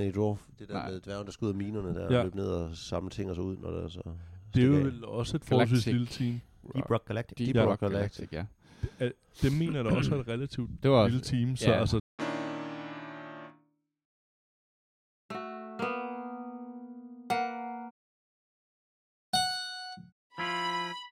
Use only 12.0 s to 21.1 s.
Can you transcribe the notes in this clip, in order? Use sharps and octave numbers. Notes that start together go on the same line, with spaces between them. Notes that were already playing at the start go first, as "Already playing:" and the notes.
A#2 D#3 C#4 D4 E4
A3 F#4
A#3 B3
A#3 B4 F#5
F#5
F3 E4 F4 B5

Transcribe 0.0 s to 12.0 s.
nej, Dwarf, det der Nej. med dværgen, der skal ud af minerne der, Ja. ja. løb ned og samle ting og så ud, når der så... Det er jo vel også et forholdsvis lille team. Deep Rock Galactic. Deep, Ja. Rock Galactic. Galactic, ja. Det mener jeg da også er et relativt Det var lille team, så ja, altså,